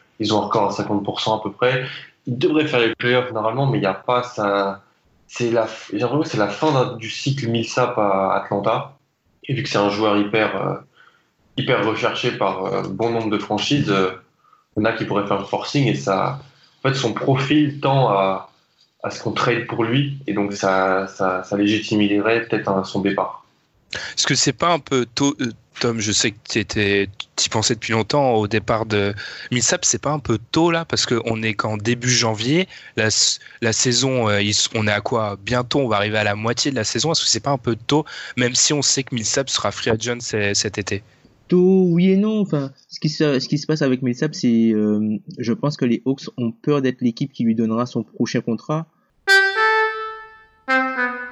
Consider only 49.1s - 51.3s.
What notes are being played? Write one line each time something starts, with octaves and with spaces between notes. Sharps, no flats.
G4
A4
C4
B3